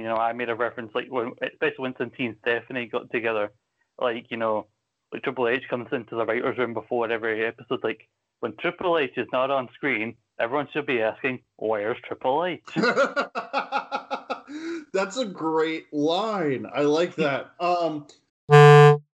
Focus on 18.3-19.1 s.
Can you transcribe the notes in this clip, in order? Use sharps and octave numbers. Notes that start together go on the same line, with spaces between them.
D3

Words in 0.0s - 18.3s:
You know, I made a reference like when, especially when Santi and Stephanie got together. Like you know, like Triple H comes into the writers' room before every episode. Like when Triple H is not on screen, everyone should be asking, "Where's Triple H?" That's a great line. I like that. Um,